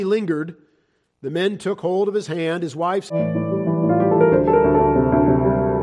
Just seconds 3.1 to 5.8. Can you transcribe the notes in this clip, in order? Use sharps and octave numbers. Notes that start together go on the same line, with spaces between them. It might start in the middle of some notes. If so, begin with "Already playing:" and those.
Already playing: E3 D5
A2
A2
G3
E3
A2
F4
G3 G4
E3 A4
A#4
D2 C5
G3 A4
A#4
D2
A4
D2
C3
D2
C3
G3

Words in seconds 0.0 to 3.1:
lingered, the men took hold of his hand, his wife's